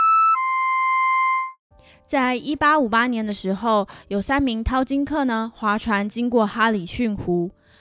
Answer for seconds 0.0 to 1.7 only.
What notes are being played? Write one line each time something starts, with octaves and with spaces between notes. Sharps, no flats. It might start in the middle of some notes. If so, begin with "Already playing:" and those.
Already playing: E6
C6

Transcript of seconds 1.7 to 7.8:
在一八五八年的时候，有三名淘金客呢划船经过哈里逊湖，